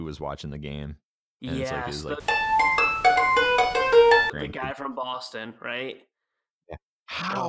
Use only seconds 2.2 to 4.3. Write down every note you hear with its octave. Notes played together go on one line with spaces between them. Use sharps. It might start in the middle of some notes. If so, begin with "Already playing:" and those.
A5
C6
E6
F#5
C6
B4
F#5
C5
A#4
A5